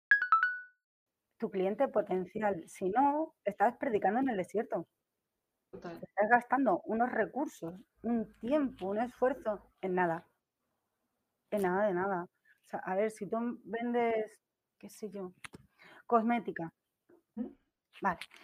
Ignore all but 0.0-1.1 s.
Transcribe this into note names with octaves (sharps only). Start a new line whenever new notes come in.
G#6
F#6
E6
F#6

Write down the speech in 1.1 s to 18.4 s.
tu cliente potencial. Si no, estás predicando en el desierto. Estás gastando unos recursos, un tiempo, un esfuerzo en nada. En nada de nada. O sea, a ver, si tú vendes, qué sé yo, cosmética. Vale.